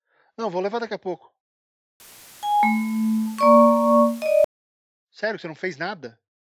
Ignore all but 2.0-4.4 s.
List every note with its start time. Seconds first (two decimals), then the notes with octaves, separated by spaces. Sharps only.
2.43 G#5
2.63 A3
3.38 A#3 D5 C#6
4.22 D5 D#5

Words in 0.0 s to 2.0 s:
Não, vou levar daqui a pouco.